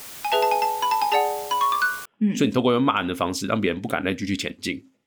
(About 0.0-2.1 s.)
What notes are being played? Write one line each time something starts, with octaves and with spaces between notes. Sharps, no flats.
G#5
G#4 B4 E5 A5
A5
G#5
A5
B5
A5
G#5
G#4 D5 F#5 A5
B5
C#6
D6
F#6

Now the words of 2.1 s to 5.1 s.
嗯，所以你透过用骂人的方式让别人不敢再继续前进，